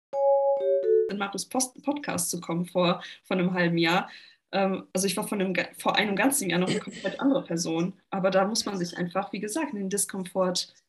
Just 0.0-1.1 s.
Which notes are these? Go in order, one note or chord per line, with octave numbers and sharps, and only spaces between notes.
C#5 G#5
G4 C#5
F#4 A4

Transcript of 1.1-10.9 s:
in Markus Post Podcast zu kommen vor, vor einem halben Jahr. Ähm, also ich war von einem, vor einem ganzen Jahr noch eine komplett andere Person. Aber da muss man sich einfach, wie gesagt, in den Diskomfort